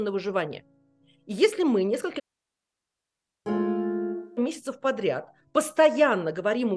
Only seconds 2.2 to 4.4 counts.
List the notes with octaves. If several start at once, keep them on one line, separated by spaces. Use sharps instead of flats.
G#3 A3 F4